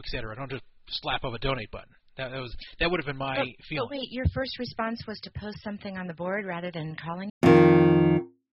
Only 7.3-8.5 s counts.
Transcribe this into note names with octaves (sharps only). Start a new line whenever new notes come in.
F2 D#3